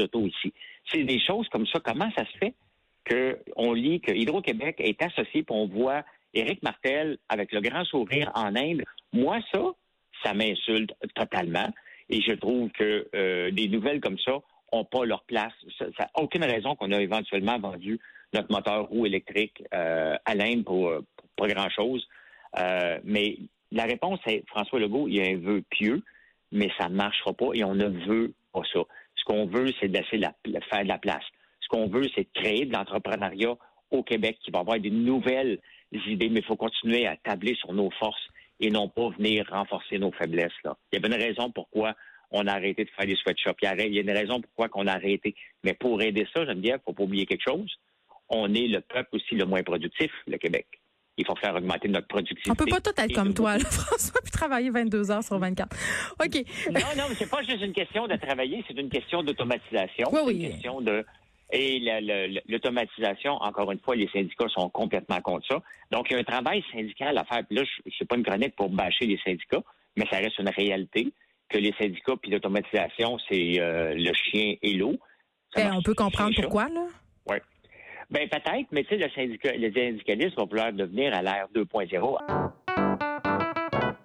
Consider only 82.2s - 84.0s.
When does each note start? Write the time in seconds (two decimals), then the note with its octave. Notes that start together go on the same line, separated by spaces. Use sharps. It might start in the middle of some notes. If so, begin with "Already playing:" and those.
Already playing: D4
82.29 G1 F#2 D3 G3
82.68 F#4
82.77 G1 G2 D3 G3 E4
83.01 D4
83.25 G2 E3 A3 D4
83.40 E4
83.56 E4
83.73 C#2 B2 A3 C#5
83.81 B4